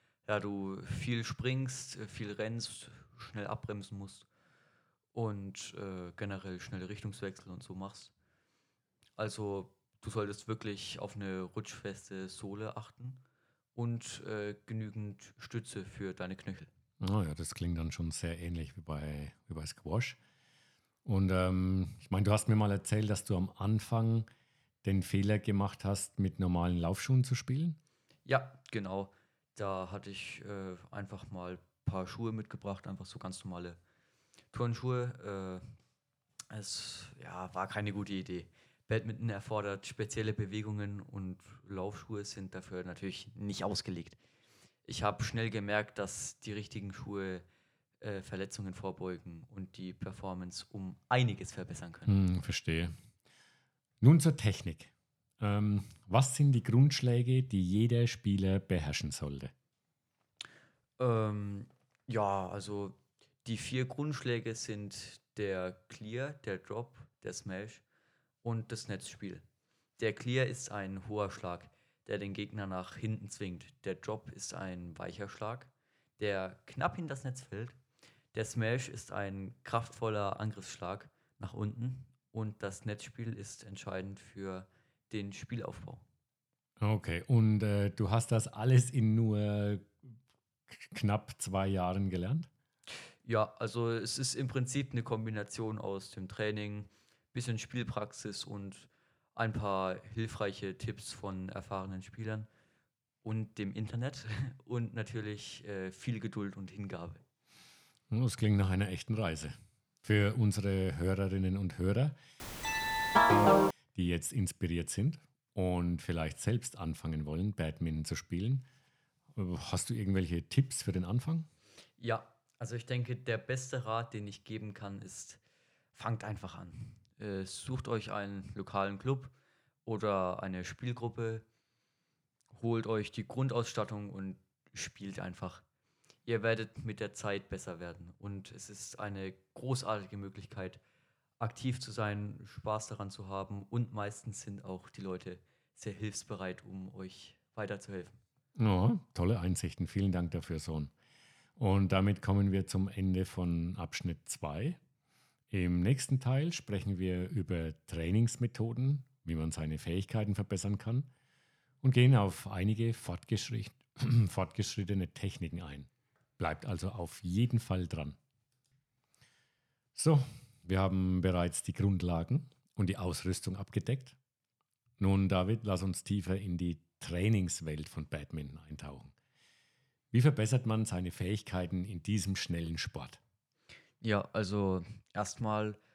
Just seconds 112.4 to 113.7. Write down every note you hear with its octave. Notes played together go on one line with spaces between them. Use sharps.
A5 B6
A#3 C#4 E4
G#2 F3 A#3
D#3 G3